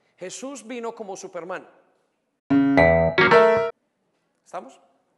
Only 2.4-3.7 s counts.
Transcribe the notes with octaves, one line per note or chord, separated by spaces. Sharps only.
C#3
E2 B6
F#3 A#3 C#4
A3 A#4 E5